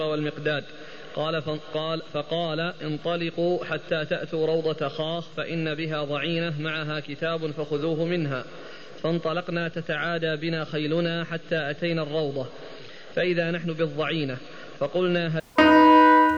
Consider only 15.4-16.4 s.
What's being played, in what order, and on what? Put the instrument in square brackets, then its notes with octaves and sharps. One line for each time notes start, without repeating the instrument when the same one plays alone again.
[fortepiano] D#4 [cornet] B4